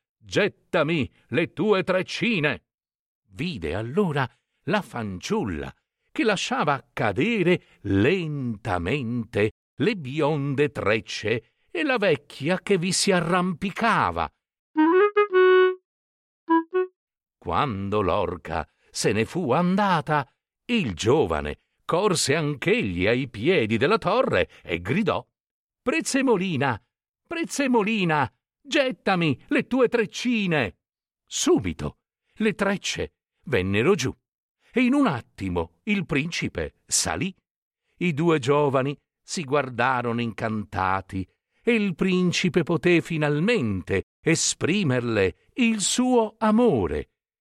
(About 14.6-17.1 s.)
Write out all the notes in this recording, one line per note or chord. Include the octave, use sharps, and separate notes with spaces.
D#4
E4
F#4
G#4
G#4
F#4
E4
F#4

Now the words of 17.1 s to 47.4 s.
Quando l'orca se ne fu andata, il giovane corse anch'egli ai piedi della torre e gridò Prezzemolina, Prezzemolina, gettami le tue treccine. Subito le trecce vennero giù e in un attimo il principe salì i due giovani si guardarono incantati e il principe poté finalmente esprimerle il suo amore.